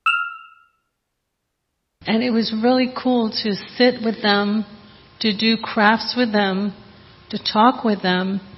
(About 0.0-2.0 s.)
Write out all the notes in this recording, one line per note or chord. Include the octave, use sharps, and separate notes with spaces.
E6 F6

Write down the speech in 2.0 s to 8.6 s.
And it was really cool to sit with them, to do crafts with them, to talk with them,